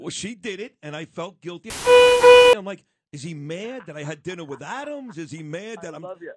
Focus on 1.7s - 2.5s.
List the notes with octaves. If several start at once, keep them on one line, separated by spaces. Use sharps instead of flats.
B4
B4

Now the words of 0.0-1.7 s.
Well, she did it, and I felt guilty.